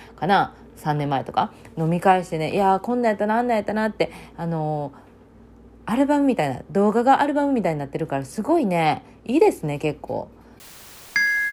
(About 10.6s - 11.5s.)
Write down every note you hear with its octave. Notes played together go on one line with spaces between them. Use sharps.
G#6 C7